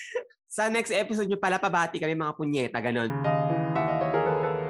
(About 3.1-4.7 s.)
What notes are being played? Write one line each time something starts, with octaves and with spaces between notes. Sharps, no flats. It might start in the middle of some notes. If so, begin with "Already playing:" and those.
Already playing: D#2 C#3
D#2 D#5 F5
E3
D#2 E5 F#5
D#5 F5
D#2 C#5 D#5
G#4 A#4
D#2 A4 B4
A4 B4